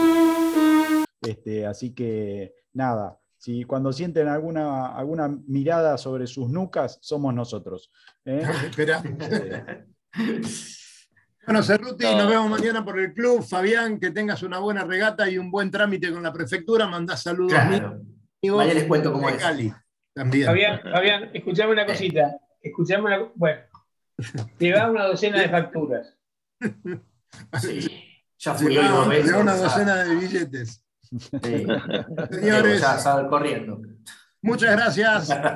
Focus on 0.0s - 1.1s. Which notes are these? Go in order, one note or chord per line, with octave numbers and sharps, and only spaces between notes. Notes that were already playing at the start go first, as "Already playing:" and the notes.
Already playing: E4
D#4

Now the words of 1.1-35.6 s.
Este, así que nada, si cuando sienten alguna, alguna mirada sobre sus nucas, somos nosotros. ¿eh? Espera. Bueno, Cerruti, nos vemos mañana por el club. Fabián, que tengas una buena regata y un buen trámite con la prefectura. Mandás saludos claro. Mañana les cuento cómo es. Cali, también. Fabián, Fabián, escuchame una cosita. Escuchame una. Bueno, Lleva una docena de facturas. Sí, ya fui hoy veces. una docena de billetes. Señores, corriendo. Muchas gracias.